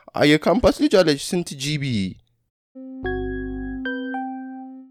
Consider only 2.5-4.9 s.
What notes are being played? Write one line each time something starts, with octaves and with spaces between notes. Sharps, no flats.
C4
G1 F#4 G#6
B4 G6
G5